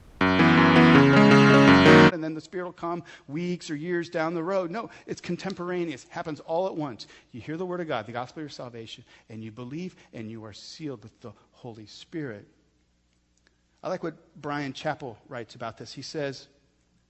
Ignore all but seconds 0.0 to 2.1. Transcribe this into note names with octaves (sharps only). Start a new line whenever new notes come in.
F#2
E3 B3
F#2
E3 B3
C#3
G#3 C#4
C#3
G#3 C#4
F#2
D#3 F#3 A#3